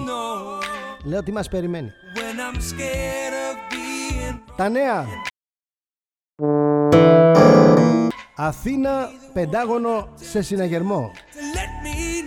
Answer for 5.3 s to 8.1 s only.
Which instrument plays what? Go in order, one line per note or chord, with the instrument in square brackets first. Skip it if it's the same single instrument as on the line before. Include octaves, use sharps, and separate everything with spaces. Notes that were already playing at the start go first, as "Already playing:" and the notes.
[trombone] D3
[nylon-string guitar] E3
[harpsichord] D#2 G#2 G3 [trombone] D3
[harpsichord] A#2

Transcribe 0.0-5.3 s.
Λέω τι μας περιμένει. Τα νέα